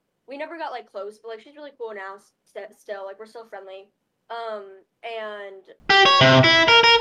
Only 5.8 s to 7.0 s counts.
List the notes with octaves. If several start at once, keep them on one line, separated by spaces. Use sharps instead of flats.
G4
C#5
C3
E4
A#4
A#4